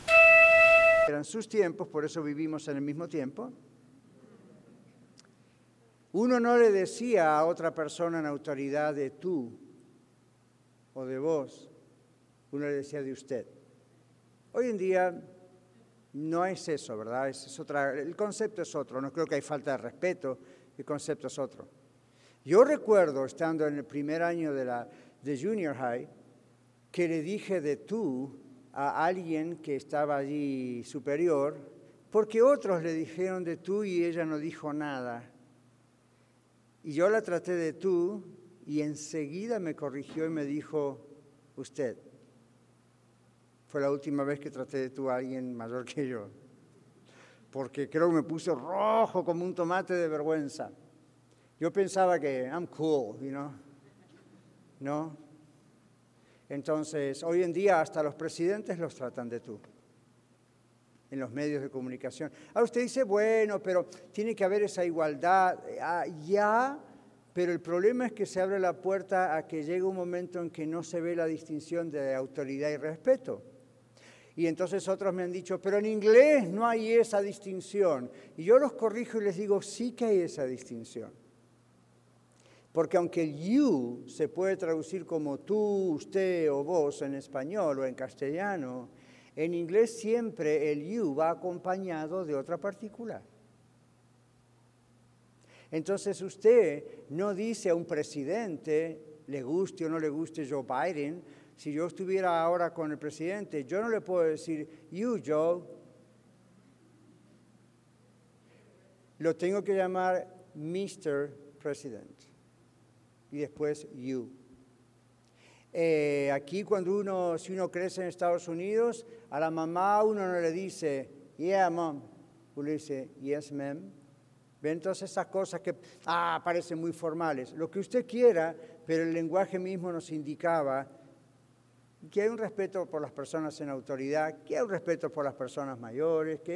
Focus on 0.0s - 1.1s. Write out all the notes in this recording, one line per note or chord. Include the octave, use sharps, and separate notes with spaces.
E5